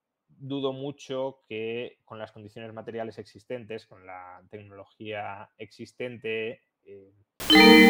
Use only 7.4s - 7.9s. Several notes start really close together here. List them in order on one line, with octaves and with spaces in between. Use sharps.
D#4 A4 G3 A#4 A#3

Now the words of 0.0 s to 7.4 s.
dudo mucho que con las condiciones materiales existentes, con la tecnología existente eh,